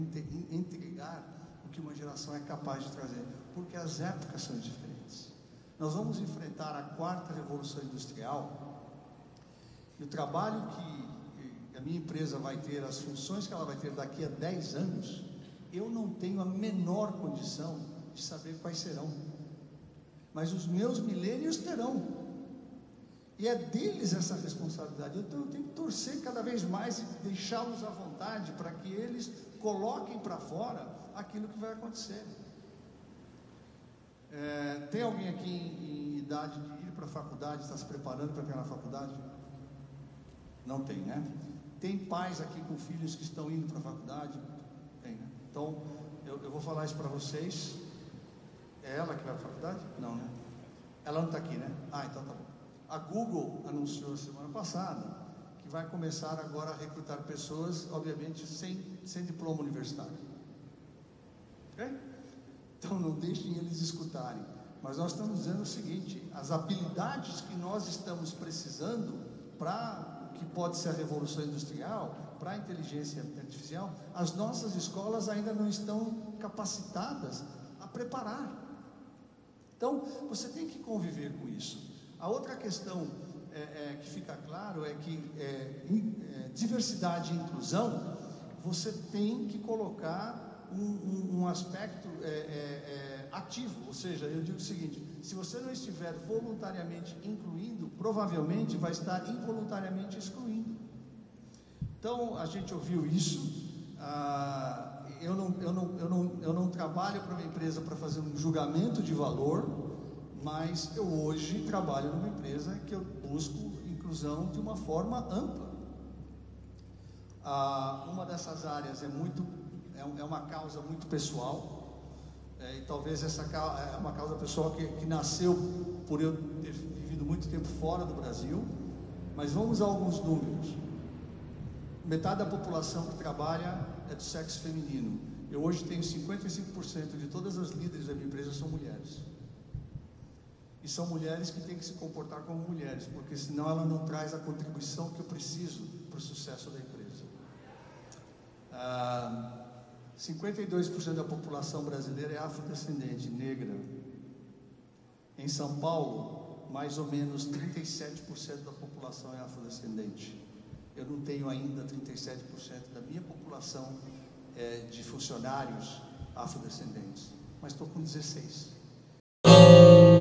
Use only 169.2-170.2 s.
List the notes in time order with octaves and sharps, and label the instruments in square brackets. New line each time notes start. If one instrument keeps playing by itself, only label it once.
[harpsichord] A1 F3 C#4 F5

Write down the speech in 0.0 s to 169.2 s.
entregar o que uma geração é capaz de trazer, porque as épocas são diferentes. Nós vamos enfrentar a quarta revolução industrial e o trabalho que a minha empresa vai ter, as funções que ela vai ter daqui a 10 anos, eu não tenho a menor condição de saber quais serão. Mas os meus milênios terão. E é deles essa responsabilidade. Então eu tenho que torcer cada vez mais e deixá-los à vontade para que eles coloquem para fora aquilo que vai acontecer. É, tem alguém aqui em, em idade de ir para a faculdade, está se preparando para na faculdade? Não tem, né? Tem pais aqui com filhos que estão indo para a faculdade? Tem, né? Então, eu, eu vou falar isso para vocês. É ela que vai para a faculdade? Não, né? Ela não está aqui, né? Ah, então tá bom. A Google anunciou semana passada que vai começar agora a recrutar pessoas, obviamente, sem, sem diploma universitário. Então não deixem eles escutarem. Mas nós estamos dizendo o seguinte: as habilidades que nós estamos precisando para o que pode ser a revolução industrial, para a inteligência artificial, as nossas escolas ainda não estão capacitadas a preparar. Então, você tem que conviver com isso. A outra questão é, é, que fica claro é que é, é diversidade e inclusão, você tem que colocar um, um, um aspecto é, é, ativo, ou seja, eu digo o seguinte: se você não estiver voluntariamente incluindo, provavelmente vai estar involuntariamente excluindo. Então, a gente ouviu isso. Ah, eu, não, eu, não, eu, não, eu não trabalho para uma empresa para fazer um julgamento de valor, mas eu hoje trabalho numa empresa que eu busco inclusão de uma forma ampla. Ah, uma dessas áreas é muito é, é uma causa muito pessoal é, e talvez essa é uma causa pessoal que, que nasceu por eu ter vivido muito tempo fora do Brasil. Mas vamos a alguns números. Metade da população que trabalha é do sexo feminino. Eu hoje tenho 55% de todas as líderes da minha empresa são mulheres. E são mulheres que têm que se comportar como mulheres, porque senão ela não traz a contribuição que eu preciso para o sucesso da empresa. Ah, 52% da população brasileira é afrodescendente, negra. Em São Paulo, mais ou menos 37% da população é afrodescendente. Eu não tenho ainda 37% da minha população é, de funcionários afrodescendentes, mas estou com 16%.